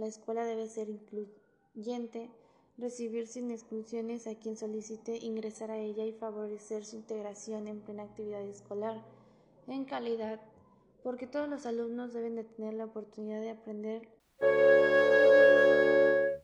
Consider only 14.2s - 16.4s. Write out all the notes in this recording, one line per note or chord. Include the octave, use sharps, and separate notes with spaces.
D2 C#5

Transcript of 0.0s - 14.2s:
La escuela debe ser incluyente, recibir sin exclusiones a quien solicite ingresar a ella y favorecer su integración en plena actividad escolar, en calidad, porque todos los alumnos deben de tener la oportunidad de aprender